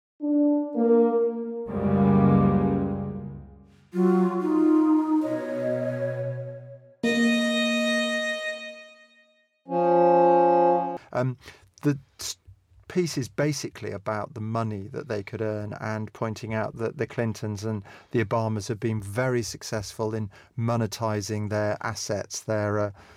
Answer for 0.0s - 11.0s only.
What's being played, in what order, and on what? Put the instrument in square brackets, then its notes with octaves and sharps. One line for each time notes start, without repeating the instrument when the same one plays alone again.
[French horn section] D4
A#3
[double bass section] C#2 F#2 C#3 G3 G#3 A#3
[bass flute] F#3 [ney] F4
[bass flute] D#4 [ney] F4
[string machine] B2 [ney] C#5 [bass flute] D#5
[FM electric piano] A#3 [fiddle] D#5
[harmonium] F3 C#4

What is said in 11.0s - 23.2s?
Um, the piece is basically about the money that they could earn and pointing out that the Clintons and the Obamas have been very successful in monetizing their assets, their uh,